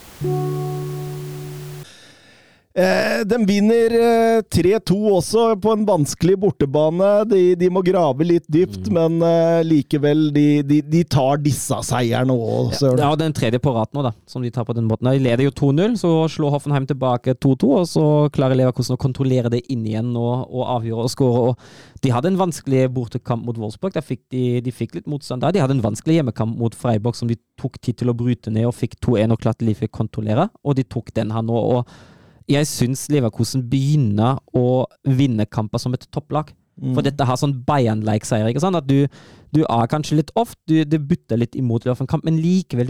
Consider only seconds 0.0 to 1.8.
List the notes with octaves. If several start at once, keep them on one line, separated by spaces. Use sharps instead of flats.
D3 F#4